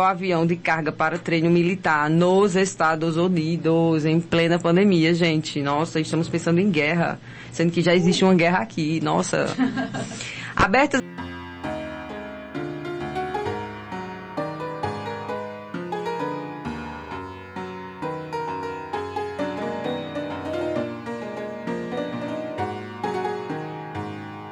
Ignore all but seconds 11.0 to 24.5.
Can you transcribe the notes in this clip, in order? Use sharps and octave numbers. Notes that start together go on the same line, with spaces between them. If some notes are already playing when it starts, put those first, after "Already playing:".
Already playing: F2 F3
F2
D2 D#4
G#3
D3 F4
F4
D2
F#4
G#4
G#2 A#4
F#3
D#3 D5
B4
G#2 G#4
A#4
G#3 B4
F3
G#4
A#4
D3 B4
D#2
F#2
F#3
D#3 B4
A#4
F#2
A#4
F#2 G#4
G#4
F#3 D4
G#3
A#3
D#3 B3
D4
F#2
D#4
F4
D#4
A#2 D4
A#3
G#3
G#3
F3 A#3
B3
D4
A#2
D4
D#4
G#2 F#4
F#3 G#4
F#4
G#4
D#3
G#2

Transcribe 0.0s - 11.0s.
avião de carga para treino militar nos Estados Unidos, em plena pandemia, gente. Nossa, estamos pensando em guerra, sendo que já existe uma guerra aqui. Nossa. Abertas